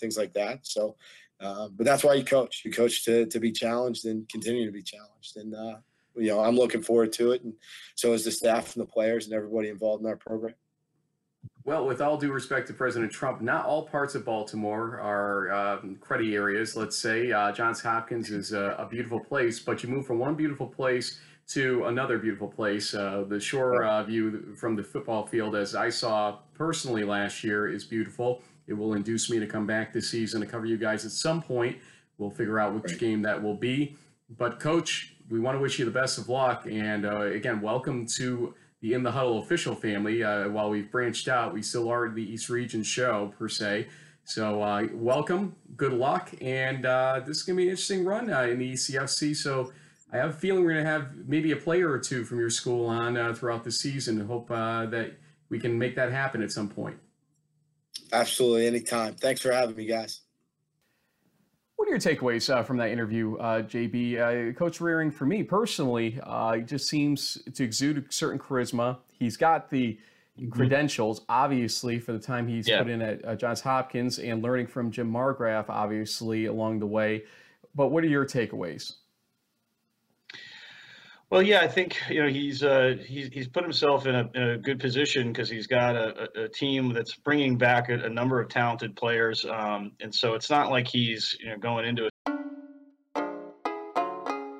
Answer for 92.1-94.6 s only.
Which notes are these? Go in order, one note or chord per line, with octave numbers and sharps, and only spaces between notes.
C#4 D4
F3 G#3 D4
E4 G#4
D3 F#3 F4
C#4 G4 G#4